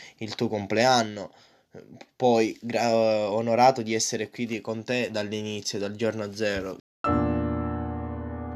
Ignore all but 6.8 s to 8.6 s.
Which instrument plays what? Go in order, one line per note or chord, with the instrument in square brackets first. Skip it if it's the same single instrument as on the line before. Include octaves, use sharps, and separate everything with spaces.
[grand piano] E2 A#2 D4 E6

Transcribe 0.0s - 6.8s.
il tuo compleanno. Poi, gra- onorato di essere qui con te dall'inizio, dal giorno zero.